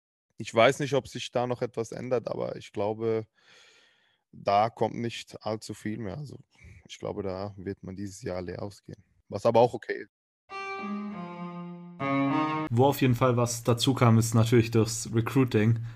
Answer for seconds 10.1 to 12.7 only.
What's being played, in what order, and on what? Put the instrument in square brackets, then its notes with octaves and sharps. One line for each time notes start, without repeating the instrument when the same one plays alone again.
[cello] G4
G#3
F3
C#3
D#3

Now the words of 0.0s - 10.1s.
Ich weiß nicht, ob sich da noch etwas ändert, aber ich glaube, da kommt nicht allzu viel mehr. Also ich glaube, da wird man dieses Jahr leer ausgehen was aber auch okay ist.